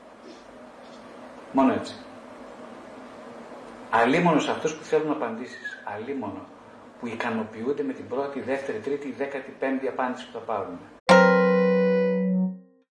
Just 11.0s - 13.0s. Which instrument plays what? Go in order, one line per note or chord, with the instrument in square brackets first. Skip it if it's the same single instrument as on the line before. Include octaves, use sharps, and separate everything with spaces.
[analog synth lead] F#3 [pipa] C4 A#4 [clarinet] B4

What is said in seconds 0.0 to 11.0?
Μόνο έτσι. Αλίμονος σε αυτούς που θέλουν απαντήσεις. Αλίμονο που ικανοποιούνται με την πρώτη, δεύτερη, τρίτη, δέκατη, πέμπτη απάντηση που θα πάρουν.